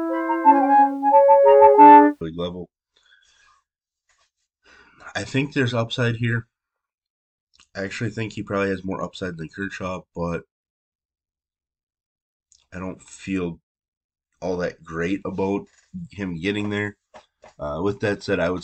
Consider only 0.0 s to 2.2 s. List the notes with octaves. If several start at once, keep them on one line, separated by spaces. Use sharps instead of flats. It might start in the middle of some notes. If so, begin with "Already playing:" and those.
Already playing: E4
C5 B5
A#5
C#4 A5
G#5
G5
G#5
C#4
G#5
C#5 A5
A5
G#4 A#5
A5
G#5
D4 A5